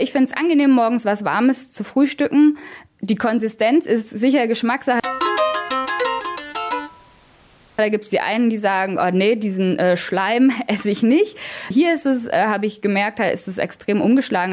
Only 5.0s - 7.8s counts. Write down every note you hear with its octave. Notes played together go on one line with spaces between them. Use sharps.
C4 F#5
F4 G#4 E5
C4 D#5
F4 G#4
C4
F4 G#4
B4
C4 A#4
F4 G#4
D4
F4 A4
D4 B4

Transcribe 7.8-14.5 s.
Da gibt's die einen, die sagen, oh nee, diesen äh, Schleim esse ich nicht. Hier ist es, äh, habe ich gemerkt, da ist es extrem umgeschlagen.